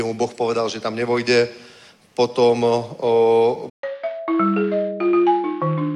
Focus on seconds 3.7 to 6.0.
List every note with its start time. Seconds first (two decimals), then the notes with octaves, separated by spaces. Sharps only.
3.83 C#5
4.03 E5
4.28 E4
4.39 G3
4.56 G#4
4.72 D#5
5.00 F4
5.13 F4
5.27 G#5
5.44 D#4
5.62 D#3
5.78 D4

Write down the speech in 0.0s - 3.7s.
mu Boh povedal, že tam nevojde potom o,